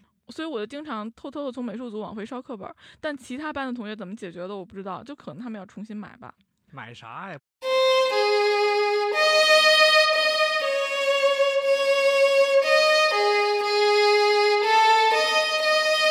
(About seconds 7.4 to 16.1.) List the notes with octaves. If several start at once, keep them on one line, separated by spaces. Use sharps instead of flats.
C5
G#4
D#5
D#5
C#5
C#5
D#5
G#4
G#4
A4
D#5
D#5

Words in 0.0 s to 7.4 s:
所以我就经常偷偷的从美术组往回捎课本儿。但其他班的同学怎么解决的我不知道，就可能他们要重新买吧。买啥呀？